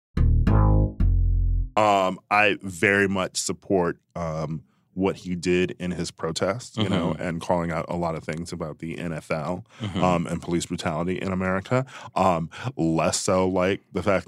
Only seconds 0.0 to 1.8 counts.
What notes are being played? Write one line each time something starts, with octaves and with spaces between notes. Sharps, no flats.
D#1
G#1
F1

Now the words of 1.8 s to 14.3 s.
Um, I very much support um, what he did in his protest, you know, Mm-hmm. and calling out a lot of things about the NFL Mhm. um, and police brutality in America. Um, less so like the fact